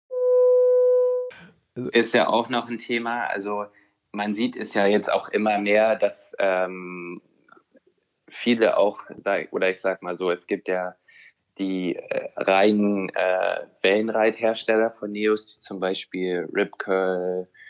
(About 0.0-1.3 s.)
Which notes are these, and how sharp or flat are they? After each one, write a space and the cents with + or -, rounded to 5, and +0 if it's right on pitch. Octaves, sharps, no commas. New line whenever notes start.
B4 +20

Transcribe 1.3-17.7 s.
Ist ja auch noch ein Thema. Also man sieht es ja jetzt auch immer mehr, dass ähm, viele auch, oder ich sag mal so, es gibt ja die äh, reinen äh, Wellenreithersteller von Neos, zum Beispiel Rip Curl,